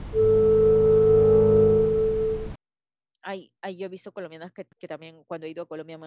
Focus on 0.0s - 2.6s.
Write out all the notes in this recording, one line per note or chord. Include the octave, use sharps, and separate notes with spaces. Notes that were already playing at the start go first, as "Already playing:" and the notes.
G#1 A4